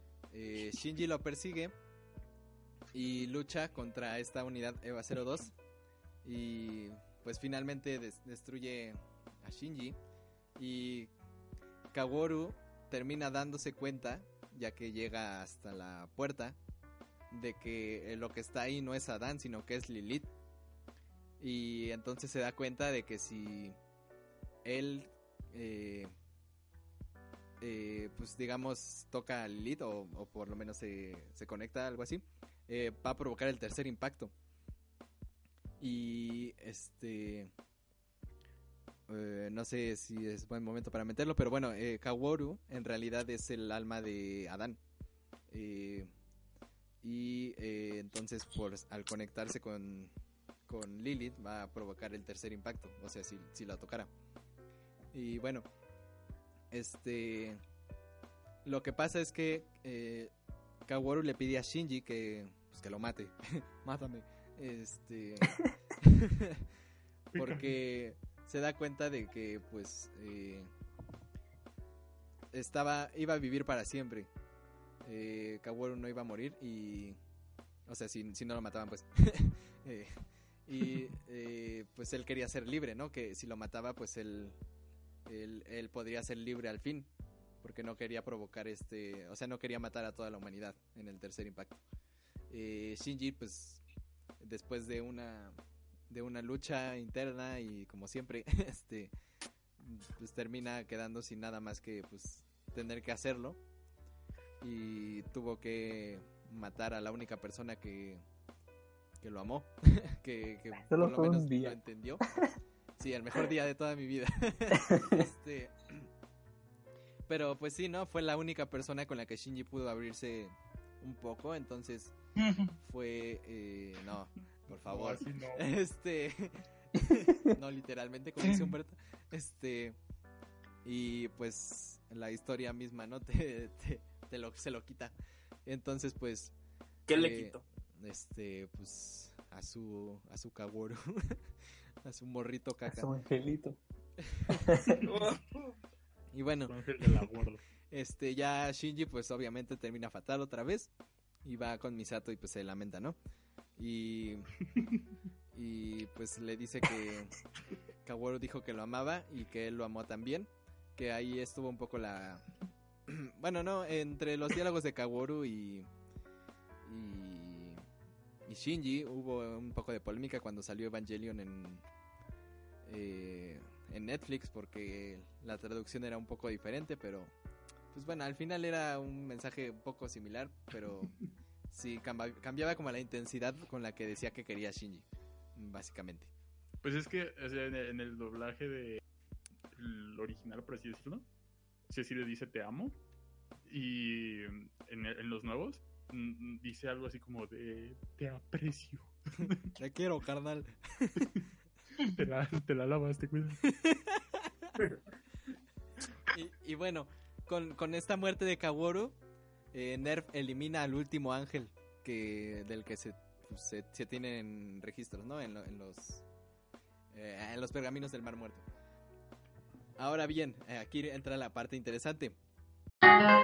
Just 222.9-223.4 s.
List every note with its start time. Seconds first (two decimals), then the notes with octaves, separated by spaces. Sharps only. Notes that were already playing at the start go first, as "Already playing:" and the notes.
223.03 G#3 F#4 G#4
223.20 G#3
223.29 C5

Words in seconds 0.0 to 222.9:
Eh, Shinji lo persigue y lucha contra esta unidad EVA 02 y pues finalmente des- destruye a Shinji y Kaworu termina dándose cuenta, ya que llega hasta la puerta, de que eh, lo que está ahí no es Adán, sino que es Lilith. Y entonces se da cuenta de que si él eh, eh, pues digamos, toca a Lilith o, o por lo menos se, se conecta, algo así, eh, va a provocar el tercer impacto. Y este... eh, no sé si es buen momento para meterlo, pero bueno, eh, Kaworu en realidad es el alma de Adán. Eh, y eh, entonces por, al conectarse con, con Lilith va a provocar el tercer impacto, o sea, si, si la tocara. Y bueno, este... Lo que pasa es que Kaworu le pide a Shinji que, pues, que lo mate. Mátame. Este... porque se da cuenta de que pues eh, estaba iba a vivir para siempre. Eh, Kaworu no iba a morir y o sea, si, si no lo mataban pues Eh, y eh, pues él quería ser libre, ¿no? Que si lo mataba pues él, él él podría ser libre al fin, porque no quería provocar este, o sea, no quería matar a toda la humanidad en el tercer impacto. Eh, Shinji pues después de una de una lucha interna y como siempre este pues termina quedando sin nada más que pues tener que hacerlo. Y tuvo que matar a la única persona que que lo amó que, que Solo por lo fue un menos día. lo entendió. Sí el mejor día de toda mi vida. Este pero pues sí no fue la única persona con la que Shinji pudo abrirse un poco entonces fue eh, no por favor no. este no literalmente como dice Humberto este y pues la historia misma no te, te, te lo se lo quita entonces pues ¿Qué le Eh, quitó? este pues a su a su Kaworu a su morrito A caca su angelito. y bueno este ya Shinji pues obviamente termina fatal otra vez y va con Misato y pues se lamenta, ¿no? Y y pues le dice que Kaworu dijo que lo amaba y que él lo amó también, que ahí estuvo un poco la bueno, no, entre los diálogos de Kaworu y y y Shinji hubo un poco de polémica cuando salió Evangelion en eh, en Netflix porque la traducción era un poco diferente, pero pues bueno, al final era un mensaje un poco similar, pero sí cambiaba como la intensidad con la que decía que quería Shinji, básicamente. Pues es que o sea, en, el, en el doblaje de el original, por así decirlo, sí, sí le dice te amo. Y en, en los nuevos mm, dice algo así como de te aprecio. Te quiero, carnal. Te la, te la lavas, te cuidas. Y, y bueno, con, con esta muerte de Kaworu, eh, Nerf elimina al último ángel que del que se, se, tienen registros, ¿no? En, lo- en los eh, en los pergaminos del Mar Muerto. Ahora bien, eh, aquí entra la parte interesante.